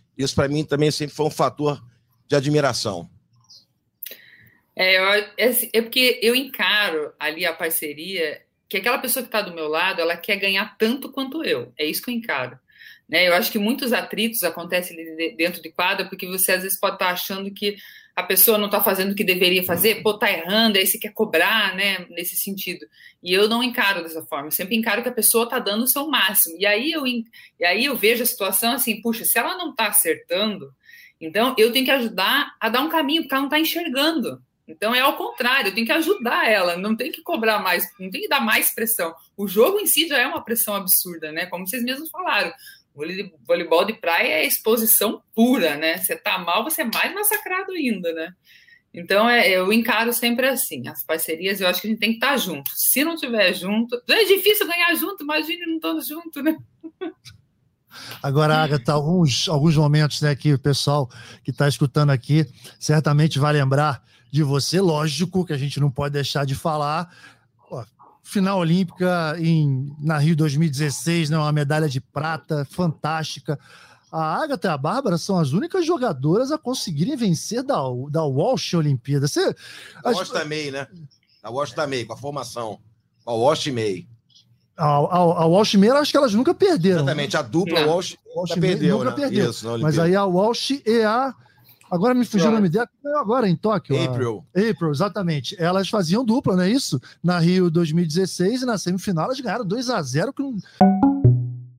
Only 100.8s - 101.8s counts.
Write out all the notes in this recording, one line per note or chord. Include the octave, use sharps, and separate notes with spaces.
G3 F#5
C#4
B2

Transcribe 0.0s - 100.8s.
Isso para mim também sempre foi um fator de admiração. É, eu, é, assim, é, porque eu encaro ali a parceria que aquela pessoa que está do meu lado, ela quer ganhar tanto quanto eu. É isso que eu encaro. Né? Eu acho que muitos atritos acontecem dentro de quadra porque você às vezes pode estar tá achando que a pessoa não está fazendo o que deveria fazer, pô, tá errando, aí você quer cobrar, né, nesse sentido. E eu não encaro dessa forma, eu sempre encaro que a pessoa está dando o seu máximo. E aí eu, e aí eu vejo a situação assim, puxa, se ela não está acertando, então eu tenho que ajudar a dar um caminho, porque ela não está enxergando. Então é ao contrário, eu tenho que ajudar ela, não tem que cobrar mais, não tem que dar mais pressão. O jogo em si já é uma pressão absurda, né? Como vocês mesmos falaram. Voleibol de praia é exposição pura, né? Você tá mal, você é mais massacrado ainda, né? Então é, eu encaro sempre assim. As parcerias, eu acho que a gente tem que estar tá junto. Se não tiver junto, é difícil ganhar junto, imagine não estando junto, né? Agora, Agatha, alguns, alguns momentos né, que o pessoal que está escutando aqui certamente vai lembrar de você, lógico que a gente não pode deixar de falar. Final olímpica em, na Rio 2016, né, uma medalha de prata fantástica. A Agatha e a Bárbara são as únicas jogadoras a conseguirem vencer da, da Walsh Olimpíada. Você, Walsh também, né? Da Walsh também, com a formação. A Walsh May. A, a, a Walsh May, acho que elas nunca perderam. Exatamente, a dupla não. Walsh, Walsh nunca perdeu, nunca né? perdeu. Isso, Mas aí a Walsh e a Agora me fugiu o nome dela, agora em Tóquio. April. A... April, exatamente. Elas faziam dupla, não é isso? Na Rio 2016 e na semifinal elas ganharam 2 a 0 que não,